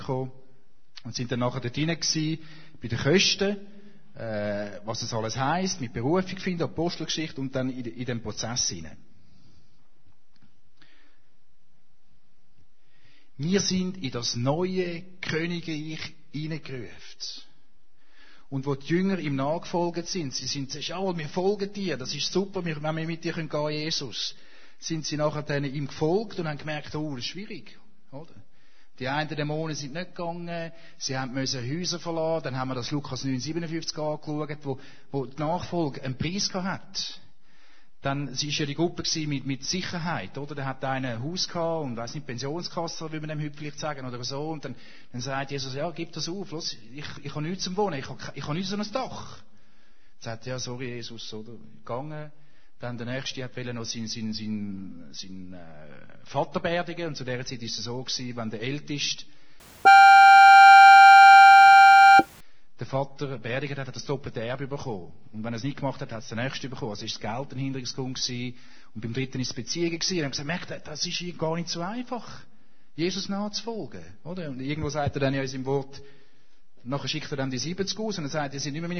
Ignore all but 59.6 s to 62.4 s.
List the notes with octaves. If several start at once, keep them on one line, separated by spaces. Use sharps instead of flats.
G5 F6